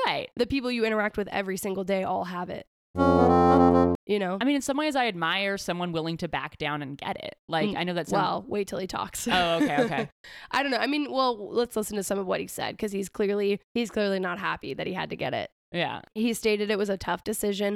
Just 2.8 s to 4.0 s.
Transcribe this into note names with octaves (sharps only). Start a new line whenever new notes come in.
F2 C#4
B3
C4
C#4
C4
C4